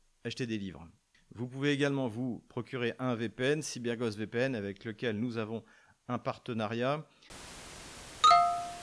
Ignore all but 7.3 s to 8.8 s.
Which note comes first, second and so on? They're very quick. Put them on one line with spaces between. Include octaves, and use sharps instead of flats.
D#6 E6 F5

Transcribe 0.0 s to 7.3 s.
acheter des livres. Vous pouvez également vous procurer un VPN, CyberGhost VPN, avec lequel nous avons un partenariat.